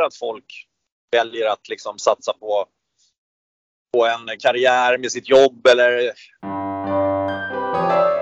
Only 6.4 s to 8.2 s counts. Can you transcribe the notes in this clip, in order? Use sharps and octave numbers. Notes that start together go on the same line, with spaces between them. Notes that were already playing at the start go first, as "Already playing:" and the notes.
G2
G2 D5
G6
C4 G4 B4
F2 G4 C#5 D#6
C#5 D5 E5 E6 C7